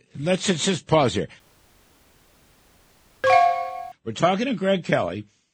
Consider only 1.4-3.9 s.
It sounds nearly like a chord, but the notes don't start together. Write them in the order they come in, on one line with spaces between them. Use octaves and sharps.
C5 C#6 F#5 F5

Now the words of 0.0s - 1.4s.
let's just pause here.